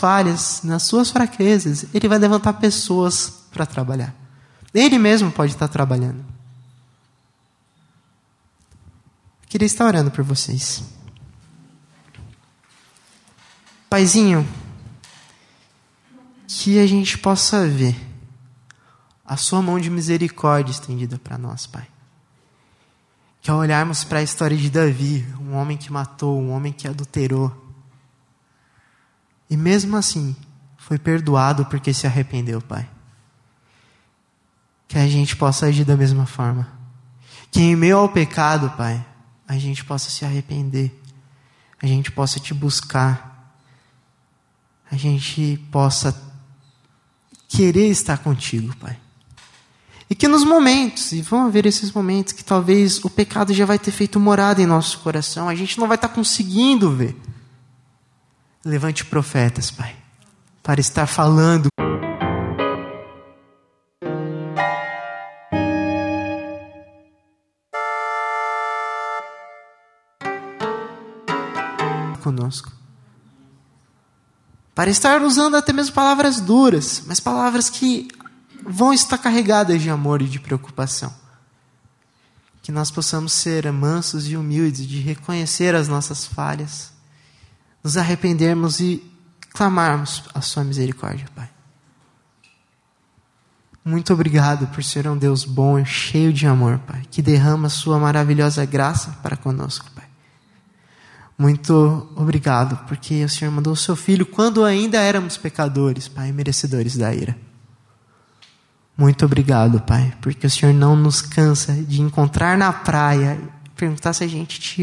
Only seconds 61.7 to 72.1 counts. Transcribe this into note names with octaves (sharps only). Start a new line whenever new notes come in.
D#2 G#2 D#3 G4
E4
A1 F2 E3 F4 G5
C#4 G#4 B4 D5 D#5
D#3 F3
D5 F5 G5 G#5 B5 A#6
E2 G2 D#4 D5 G#5
A4 D5 F5
C#4 G4
A3 A#3
B3 C#4 E4 G#4 A#4
E4 G4 B4
D#3 C4 E4 G#4 A4